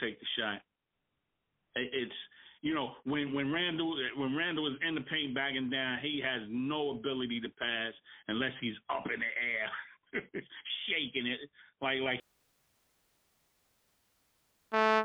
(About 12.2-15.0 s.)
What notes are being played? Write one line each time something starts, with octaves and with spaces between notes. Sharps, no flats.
A3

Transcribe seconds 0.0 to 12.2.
take the shot. It's you know when when Randle when Randle is in the paint bagging down, he has no ability to pass unless he's up in the air, shaking it like like